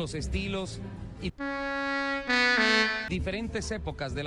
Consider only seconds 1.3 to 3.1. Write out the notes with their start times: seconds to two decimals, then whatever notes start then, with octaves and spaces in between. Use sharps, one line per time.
1.41 C#4
2.29 B3
2.58 A3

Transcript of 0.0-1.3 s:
los estilos y